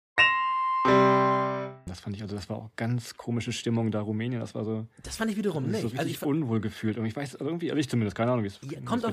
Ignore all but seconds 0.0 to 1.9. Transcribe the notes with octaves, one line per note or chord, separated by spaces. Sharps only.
C6 A#6 E7 F7
C3 G3